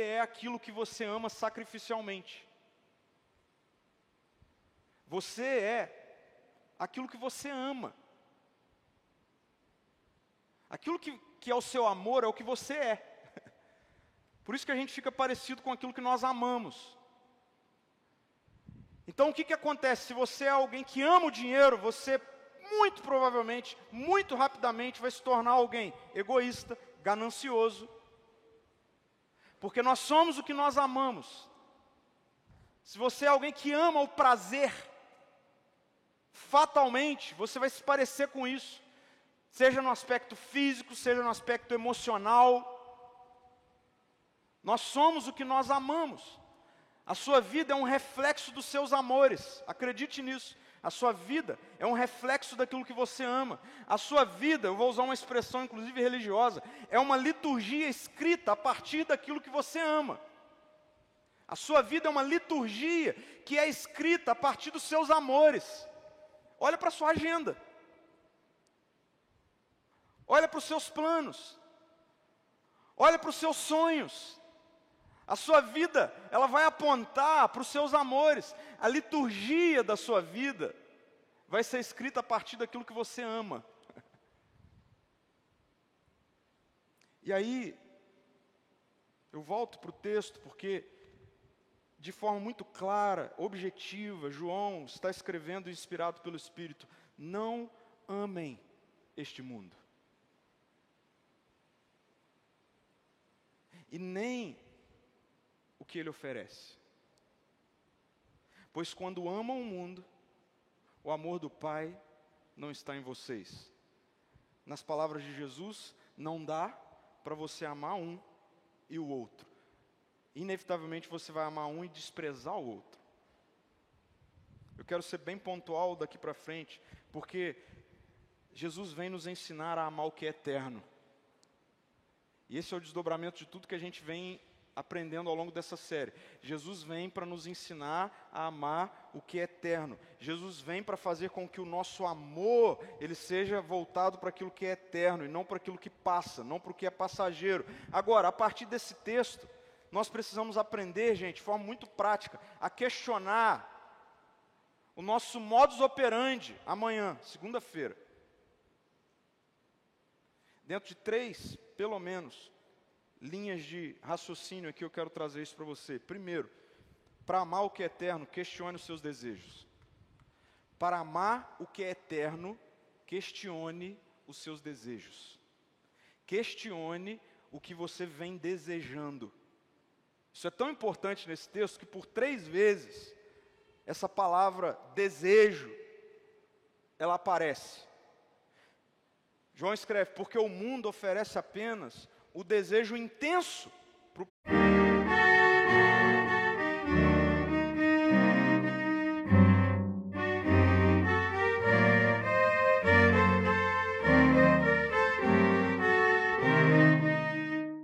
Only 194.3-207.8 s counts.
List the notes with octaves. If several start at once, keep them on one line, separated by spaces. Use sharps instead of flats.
D#2 D3 G3 A#3 D#4 G4
F#4 A4
A#2 F#3 A#3 F#4 A4
F#4 A4
D#4 G4
D#2 D#3 F#3 A3 D4 F#4
D#4
D#4
C3 G3 A#3
D#4
G2 F#3 C4
D4 F#4
F#2 F#3 A3 C4 D#4 G4
F#4 A4
G4 A#4
A2 F#3 A#3 A#4 D5
C5 D#5
F#2 F#3 A#3 A#4 D5
A4 C5
A4 C5
D#2 D#3 F#3 A3 C4 A#4 D5
C5 D#5
A#4 D5
A4 C5
G2 F#3 A3 C4 G4 A#4
F#4 A4
C3 D#3 A3 C4 G4 A#4
D#4
D#4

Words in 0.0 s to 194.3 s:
é aquilo que você ama sacrificialmente. Você é aquilo que você ama. Aquilo que, que é o seu amor é o que você é. Por isso que a gente fica parecido com aquilo que nós amamos. Então o que, que acontece? Se você é alguém que ama o dinheiro, você muito provavelmente, muito rapidamente vai se tornar alguém egoísta, ganancioso. Porque nós somos o que nós amamos. Se você é alguém que ama o prazer, fatalmente você vai se parecer com isso, seja no aspecto físico, seja no aspecto emocional. Nós somos o que nós amamos. A sua vida é um reflexo dos seus amores, acredite nisso. A sua vida é um reflexo daquilo que você ama. A sua vida, eu vou usar uma expressão inclusive religiosa, é uma liturgia escrita a partir daquilo que você ama. A sua vida é uma liturgia que é escrita a partir dos seus amores. Olha para a sua agenda. Olha para os seus planos. Olha para os seus sonhos. A sua vida, ela vai apontar para os seus amores. A liturgia da sua vida vai ser escrita a partir daquilo que você ama. E aí, eu volto para o texto, porque de forma muito clara, objetiva, João está escrevendo, inspirado pelo Espírito: não amem este mundo. e nem o que ele oferece. Pois quando amam o mundo, o amor do Pai não está em vocês. Nas palavras de Jesus, não dá para você amar um e o outro. Inevitavelmente você vai amar um e desprezar o outro. Eu quero ser bem pontual daqui para frente, porque Jesus vem nos ensinar a amar o que é eterno. E esse é o desdobramento de tudo que a gente vem aprendendo ao longo dessa série. Jesus vem para nos ensinar a amar o que é eterno. Jesus vem para fazer com que o nosso amor ele seja voltado para aquilo que é eterno e não para aquilo que passa, não para o que é passageiro. Agora, a partir desse texto, nós precisamos aprender, gente, de forma muito prática, a questionar o nosso modus operandi amanhã, segunda-feira. Dentro de três, pelo menos, linhas de raciocínio aqui eu quero trazer isso para você. Primeiro, para amar o que é eterno, questione os seus desejos. Para amar o que é eterno, questione os seus desejos. Questione o que você vem desejando. Isso é tão importante nesse texto que por três vezes essa palavra desejo ela aparece. João escreve: porque o mundo oferece apenas o desejo intenso